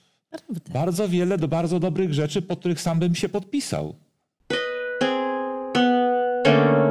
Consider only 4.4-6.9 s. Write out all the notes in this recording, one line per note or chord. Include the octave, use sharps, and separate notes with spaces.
B4 D#5
C4 G#4
B3
D3 A3 A#3 C#4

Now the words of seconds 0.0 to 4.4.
Prawda. bardzo wiele do bardzo dobrych rzeczy, pod których sam bym się podpisał.